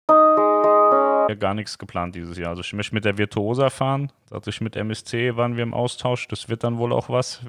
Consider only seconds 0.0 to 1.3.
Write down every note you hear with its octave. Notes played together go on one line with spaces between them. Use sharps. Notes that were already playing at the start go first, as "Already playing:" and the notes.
D#4
G#3
G#3
C#4